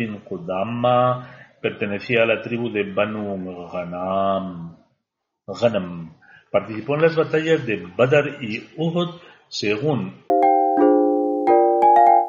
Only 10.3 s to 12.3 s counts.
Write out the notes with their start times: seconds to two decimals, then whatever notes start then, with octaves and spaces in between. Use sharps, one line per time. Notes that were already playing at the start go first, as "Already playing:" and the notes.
Already playing: D#4 G4 C5 F5
10.43 G5
10.77 D4 F4 G#4 C5
11.47 F4 A#4 D5 G5
11.82 G#5
11.96 F5
12.07 G5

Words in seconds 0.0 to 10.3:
bin Qudama pertenecía a la tribu de Banu Ghanam. Participó en las batallas de Badr y Uhud. Según